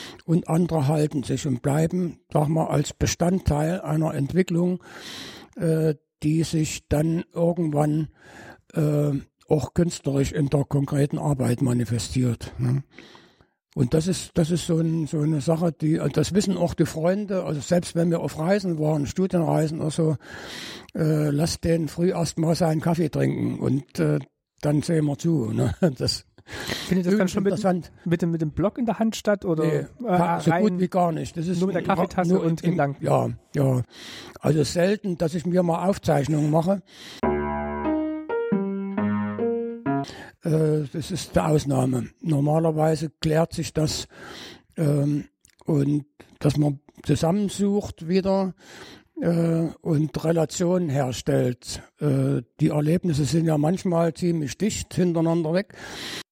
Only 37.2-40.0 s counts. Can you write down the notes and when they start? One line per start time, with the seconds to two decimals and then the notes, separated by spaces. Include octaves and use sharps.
37.23 D2
37.84 D#4
38.29 A#4
38.52 G3
38.98 G#2
39.39 A#3
39.86 C#3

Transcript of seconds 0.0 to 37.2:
und andere halten sich und bleiben, sag mal, als Bestandteil einer Entwicklung, äh, die sich dann irgendwann äh, auch künstlerisch in der konkreten Arbeit manifestiert. Und das ist, das ist so, ein, so eine Sache, die, das wissen auch die Freunde, also selbst wenn wir auf Reisen waren, Studienreisen oder so, äh, lass den früh erst mal seinen Kaffee trinken und äh, dann sehen wir zu. Ne? Das Findet das dann schon mit, mit, dem, mit dem Block in der Hand statt oder nee, äh, so gut wie gar nicht. Das ist nur mit der Kaffeetasse und im, Gedanken. Ja, ja. Also selten, dass ich mir mal Aufzeichnungen mache.